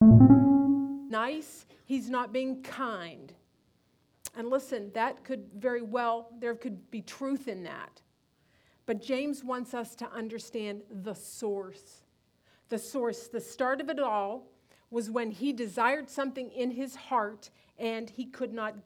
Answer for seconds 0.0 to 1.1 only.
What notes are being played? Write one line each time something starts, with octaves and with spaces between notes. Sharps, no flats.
A3
A#2
C4
C#4